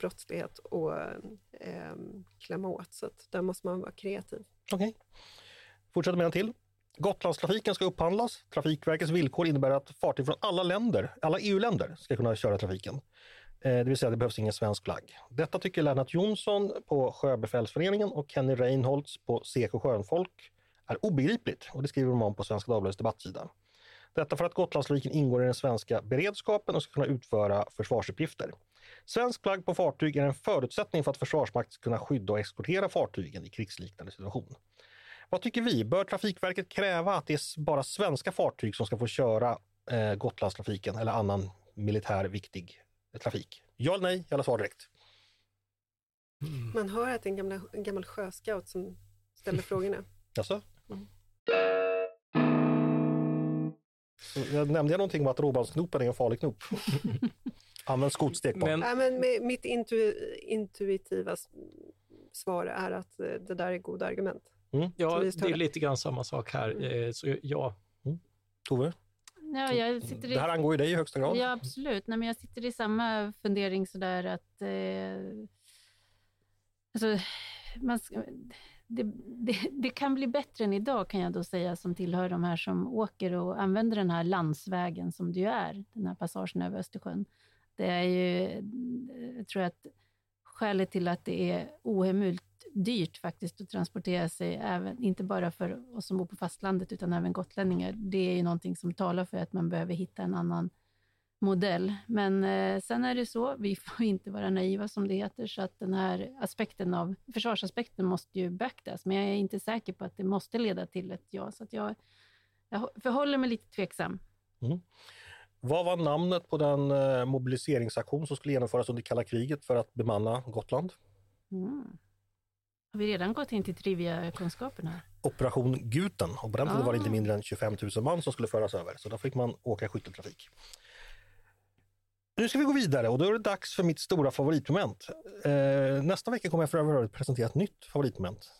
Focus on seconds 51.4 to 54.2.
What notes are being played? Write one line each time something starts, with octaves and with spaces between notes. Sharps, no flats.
A#4 C#5 E5
D#3 A3 B3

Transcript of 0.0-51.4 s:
brottslighet att eh, klämma åt, så att där måste man vara kreativ. Okej. Okay. Fortsätter med en till. Gotlandstrafiken ska upphandlas. Trafikverkets villkor innebär att fartyg från alla länder, alla EU-länder ska kunna köra trafiken. Eh, det vill säga det behövs ingen svensk flagg. Detta tycker Lennart Jonsson på Sjöbefälsföreningen och Kenny Reinholtz på Seko Sjöfolk är obegripligt och det skriver de om på Svenska Dagbladets debattsida. Detta för att Gotlandstrafiken ingår i den svenska beredskapen och ska kunna utföra försvarsuppgifter. Svensk flagg på fartyg är en förutsättning för att Försvarsmakten ska kunna skydda och exportera fartygen i krigsliknande situation. Vad tycker vi? Bör Trafikverket kräva att det är bara svenska fartyg som ska få köra eh, Gotlandstrafiken eller annan militär viktig trafik? Ja eller nej? Jävla svar direkt. Mm. Man hör att det är en, gamla, en gammal sjöscout som ställer frågorna. Jaså? Mm.